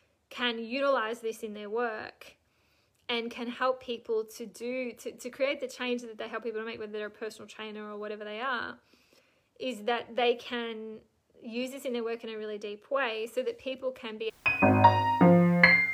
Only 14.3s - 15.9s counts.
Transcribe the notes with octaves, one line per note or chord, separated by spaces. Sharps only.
D#7
G#1
A#5
F3
C7